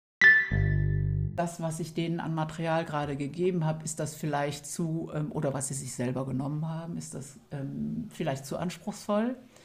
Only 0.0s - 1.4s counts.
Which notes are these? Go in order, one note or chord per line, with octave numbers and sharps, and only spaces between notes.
A6 B6
G1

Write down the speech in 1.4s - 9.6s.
das, was ich denen an Material gerade gegeben habe, ist das vielleicht zu, ähm, oder was sie sich selber genommen haben, ist das ähm, vielleicht zu anspruchsvoll,